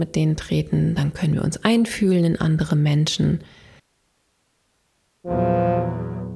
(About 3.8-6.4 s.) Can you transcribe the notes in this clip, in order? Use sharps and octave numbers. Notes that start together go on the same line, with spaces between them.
E2 A#2 F3 F#3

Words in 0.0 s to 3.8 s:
mit denen treten, dann können wir uns einfühlen in andere Menschen,